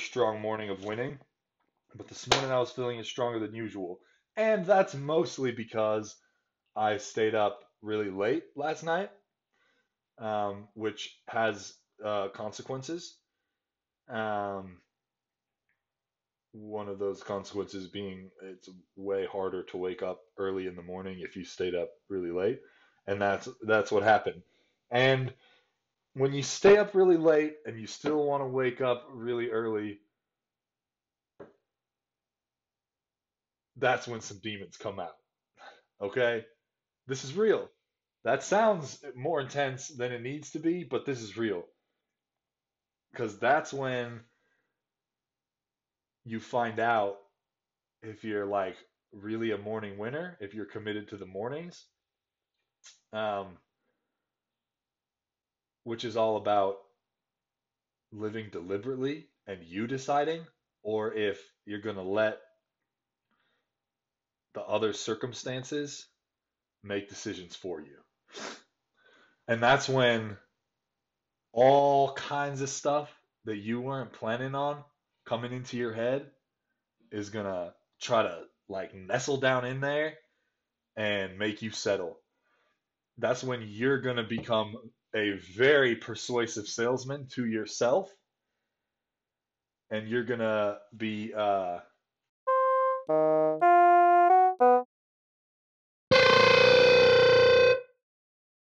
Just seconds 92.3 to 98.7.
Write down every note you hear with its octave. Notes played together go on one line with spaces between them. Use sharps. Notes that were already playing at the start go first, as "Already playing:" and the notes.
C5
D#3
F4
F#4
B3
B4 C5